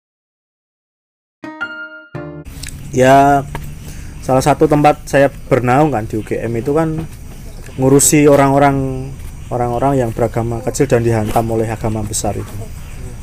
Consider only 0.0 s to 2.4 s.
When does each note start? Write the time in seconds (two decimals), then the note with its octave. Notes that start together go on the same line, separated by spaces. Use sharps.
1.44 D#4
1.61 F6
2.15 D#2 D3 F4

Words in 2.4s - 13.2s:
ya salah satu tempat saya bernaung kan di UGM itu kan ngurusi orang-orang orang-orang yang beragama kecil dan dihantam oleh agama besar itu